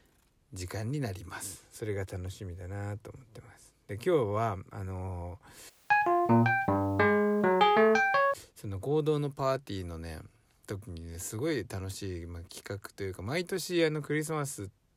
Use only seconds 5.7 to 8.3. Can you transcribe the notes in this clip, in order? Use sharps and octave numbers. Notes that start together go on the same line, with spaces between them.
G#5
F4
A#2
G5
G2
G#3
F#3
G#4
A3
G5
C#5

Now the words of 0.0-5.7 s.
時間になります。それが楽しみだなと思ってます。で今日はあのー、